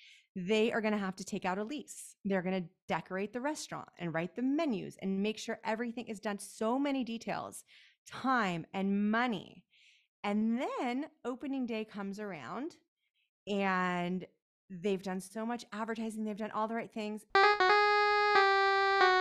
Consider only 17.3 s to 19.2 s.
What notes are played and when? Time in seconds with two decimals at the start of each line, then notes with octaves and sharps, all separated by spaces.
17.35 G4
17.43 G#4
17.60 F#4
17.69 G#4
18.35 G4
19.01 F#4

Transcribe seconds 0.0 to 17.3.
They are going to have to take out a lease. They're going to decorate the restaurant and write the menus and make sure everything is done. So many details, time and money. And then opening day comes around and they've done so much advertising, they've done all the right things.